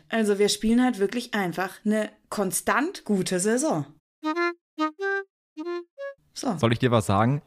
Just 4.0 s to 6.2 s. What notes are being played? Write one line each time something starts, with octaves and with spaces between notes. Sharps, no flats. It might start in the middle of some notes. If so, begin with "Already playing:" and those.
D#4
F4
D#4
G4
D#4
F4
C#5